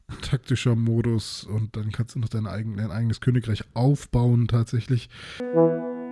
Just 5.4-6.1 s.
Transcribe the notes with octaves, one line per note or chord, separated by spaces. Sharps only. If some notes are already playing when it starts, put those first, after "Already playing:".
Already playing: B3
E3